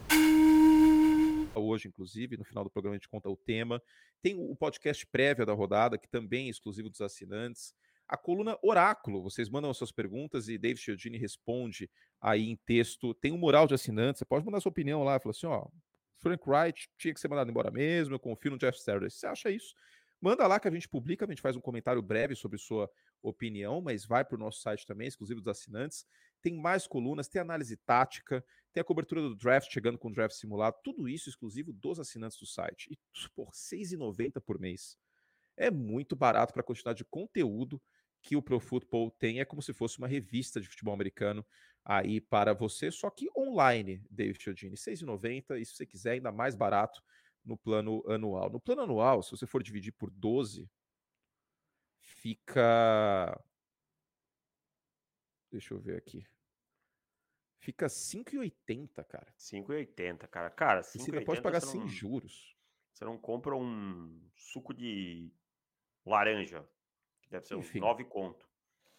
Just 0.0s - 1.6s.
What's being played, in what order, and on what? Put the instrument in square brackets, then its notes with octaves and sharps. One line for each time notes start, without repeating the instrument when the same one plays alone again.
[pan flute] D#4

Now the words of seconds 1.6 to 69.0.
hoje, inclusive. No final do programa a gente conta o tema. Tem o podcast prévia da rodada, que também é exclusivo dos assinantes. A coluna Oráculo, vocês mandam as suas perguntas e David Chiodini responde aí em texto. Tem um mural de assinantes, você pode mandar sua opinião lá, fala assim, ó, Frank Wright tinha que ser mandado embora mesmo, eu confio no Jeff Saturday. Você acha isso? Manda lá que a gente publica, a gente faz um comentário breve sobre sua opinião, mas vai para o nosso site também, exclusivo dos assinantes. Tem mais colunas, tem análise tática, tem a cobertura do draft chegando com o draft simulado, tudo isso exclusivo dos assinantes do site. E por R$ 6,90 por mês. É muito barato para a quantidade de conteúdo que o Pro Football tem. É como se fosse uma revista de futebol americano aí para você, só que online, David Chiodini, R$ 6,90 e se você quiser ainda mais barato no plano anual. No plano anual, se você for dividir por 12, fica Deixa eu ver aqui. Fica 5,80, cara. 5,80, cara. Cara, 5,80 você pode pagar sem não... juros. Você não compra um suco de laranja, que deve ser Enfim. uns 9 conto.